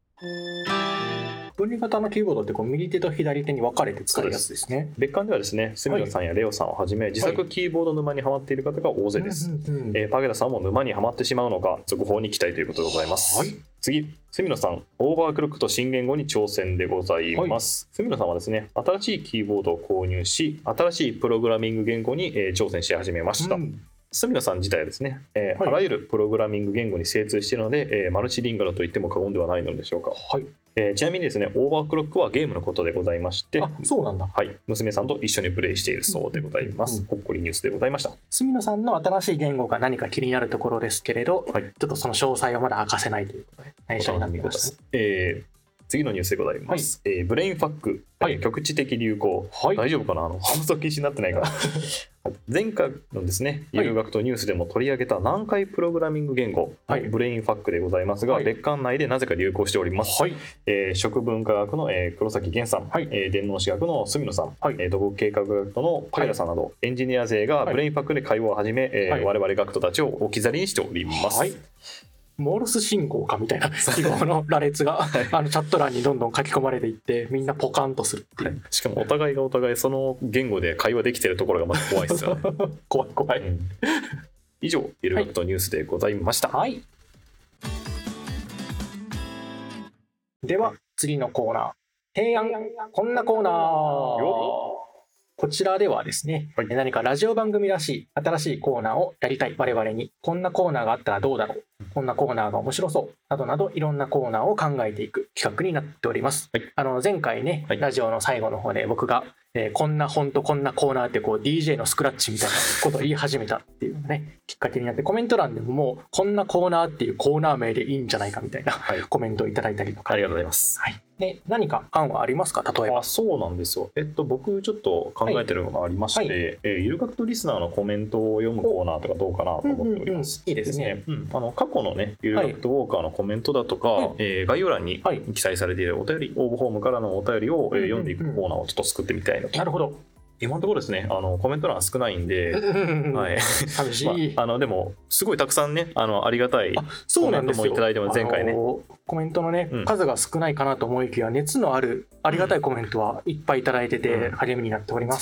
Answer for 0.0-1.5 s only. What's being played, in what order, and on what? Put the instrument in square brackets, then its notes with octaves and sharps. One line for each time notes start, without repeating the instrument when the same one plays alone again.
[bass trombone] F3 [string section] A6
[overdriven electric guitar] E3 G#5 [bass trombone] G3 [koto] E4 G4
[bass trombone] A#2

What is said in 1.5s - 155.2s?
分離型のキーボードってこう右手と左手に分かれて使うやつですね。別館ではですね、スミノさんやレオさんをはじめ、自作キーボード沼にはまっている方が大勢です。えーパゲラさんも沼にはまってしまうのか、続報に期待ということでございます。はい次、スミノさん、オーバークロックと新言語に挑戦でございます。スミノさんはですね、新しいキーボードを購入し、新しいプログラミング言語に、えー挑戦し始めました。うんスミノさん自体はですね、えーはいあらゆるプログラミング言語に精通しているので、えーマルチリンガルと言っても過言ではないのでしょうか。はい。えーちなみにですね、オーバークロックはゲームのことでございまして、あ、そうなんだ。はい、娘さんと一緒にプレイしているそうでございます。うんほっこりニュースでございました。住野さんの新しい言語が何か気になるところですけれど、はいちょっとその詳細はまだ明かせないということで、内緒になっていましたね。えー次のニュースでございます。えーブレインファック、はい。えー局地的流行、はい。大丈夫かな？あの 放送禁止になってないから。はい前回のですね、はい。ゆる学徒ニュースでも取り上げた南海プログラミング言語、はい。ブレインファックでございますが、はい。別館内でなぜか流行しております。はい。えー食文化学の、えー黒崎源さん、はい。えー電脳史学の住野さん、はい。えー土木計画学のパイラさんなど、エンジニア勢がはい。Brainfuck で会話を始め、えーはい。我々学徒たちを置き去りにしております。はいモールス信号かみたいな 記号の羅列が、あのチャット欄にどんどん書き込まれていってみんなポカンとするっていう、はい。しかもお互いがお互いその言語で会話できてるところがまた怖いですよね。怖い怖い、うん。以上、ゆる学とニュースでございました。はい。では次のコーナー。提案。こんなコーナー。よこちらではですね、はい。何かラジオ番組らしい新しいコーナーをやりたい。我々にこんなコーナーがあったらどうだろう。こんなコーナーが面白そう。などなどいろんなコーナーを考えていく企画になっております、はい。あの前回ね、はい。ラジオの最後の方で僕が、えーこんな本とこんなコーナーってこう DJ のスクラッチみたいなことを言い始めたっていうねきっかけになってコメント欄でももうこんなコーナーっていうコーナー名でいいんじゃないかみたいなはい。コメントをいただいたりとか。ありがとうございます。はい、で何か案はありますか？例えば。あそうなんですよ。えっと、僕ちょっと考えてるのがありまして、はい。えーゆとリスナーのコメントを読むコーナーとかどうかなと思っております。いいですね。うん、あの過去のね、ゆる学とウォーカーのコメントだとか、はい。えー概要欄にはい記載されているお便り、応募フォームからのお便りを、えー読んでいくコーナーをちょっと作ってみたいなと。なるほど。今のところですね、あのコメント欄少ないんで、ははい。寂しい。まあ、あのでも、すごいたくさんね、あのありがたい。コメントもいただいてます前回ねコメントのね、うん数が少ないかなと思いきや、熱のある、ありがたいコメントはいっぱいいただいてて、うん励みになっております。